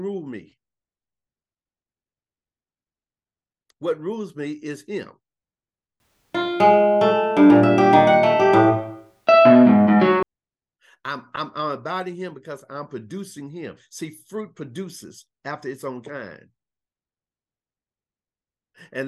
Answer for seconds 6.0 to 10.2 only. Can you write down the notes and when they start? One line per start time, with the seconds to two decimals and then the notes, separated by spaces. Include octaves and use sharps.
6.34 F4
6.60 G#3
7.01 A3
7.37 G2
7.50 A#2
7.63 E5
7.78 G4
7.93 D#3
8.07 F#5
8.23 A3
8.39 G4
8.53 A2
9.29 E5
9.45 B2
9.67 G#2
9.88 G#2
10.01 F#3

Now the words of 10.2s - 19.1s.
I'm, I'm, I'm abiding him because I'm producing him. See, fruit produces after its own kind. And